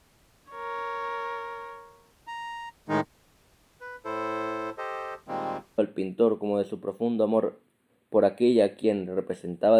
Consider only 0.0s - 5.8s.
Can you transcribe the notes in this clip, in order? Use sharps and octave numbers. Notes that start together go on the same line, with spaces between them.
A#4 C#5
A#5
A2 D#3 G#3 D#4
B4
A2 E4 A4 C5
G4 A4 C5 D#5
A#2 D#3 G3 G#3 A#3 C4